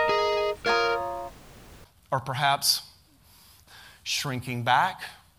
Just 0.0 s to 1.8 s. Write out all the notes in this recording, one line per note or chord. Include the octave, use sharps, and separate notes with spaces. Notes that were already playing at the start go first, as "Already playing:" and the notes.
Already playing: A#4 D#5 A#5
G#4
F4 A#4 C#5 A#5 D#6